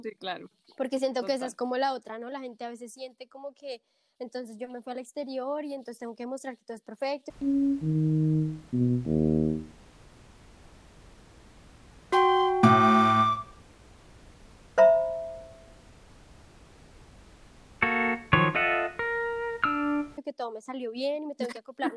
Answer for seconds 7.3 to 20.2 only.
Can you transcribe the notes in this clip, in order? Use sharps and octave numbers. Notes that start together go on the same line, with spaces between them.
C#4
D#3
B2
D#2
F#4 G5 C6
A2 D6
C5 E5 A#5 B5
A#3 F#4 A4
D#3 F3 F#3 C#5
F4 A4 D#5 E5 F#5
A#4
D4 E6 F6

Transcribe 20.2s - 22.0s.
y que todo me salió bien y me tengo que acoplar.